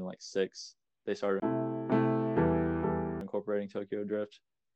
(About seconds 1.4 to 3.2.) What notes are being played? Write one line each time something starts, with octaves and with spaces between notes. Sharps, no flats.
C3 A3 E4
C3 A3 E4
E2 E3 G3 E4 A4
E2 E3 G3 E4 A4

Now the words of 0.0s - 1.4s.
like six. They started